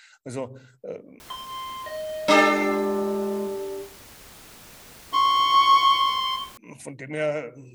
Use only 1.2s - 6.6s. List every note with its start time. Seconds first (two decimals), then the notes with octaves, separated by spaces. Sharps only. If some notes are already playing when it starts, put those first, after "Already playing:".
1.30 C6
1.86 D#5
2.28 G#3 D4 F4 G4 A4
5.13 C6 C#6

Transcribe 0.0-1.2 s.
Also äh,